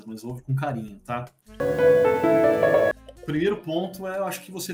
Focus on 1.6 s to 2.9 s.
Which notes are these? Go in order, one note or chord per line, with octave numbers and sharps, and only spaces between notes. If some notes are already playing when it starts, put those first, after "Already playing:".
Already playing: D2 C#3 B4 C#5
B4
A4
E4
D5
C#5
C#5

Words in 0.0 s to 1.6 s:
mas ouve com carinho, tá?